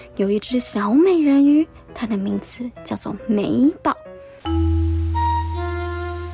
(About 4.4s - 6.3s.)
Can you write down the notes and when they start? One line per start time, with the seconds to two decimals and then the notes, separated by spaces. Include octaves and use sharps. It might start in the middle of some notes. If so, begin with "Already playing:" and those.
4.45 E2 E4
5.15 A#5
5.54 F4